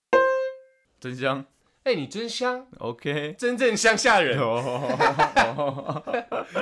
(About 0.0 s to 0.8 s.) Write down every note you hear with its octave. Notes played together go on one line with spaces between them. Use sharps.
C5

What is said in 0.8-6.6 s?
真香。哎，你真香，OK。真正乡下人。哦，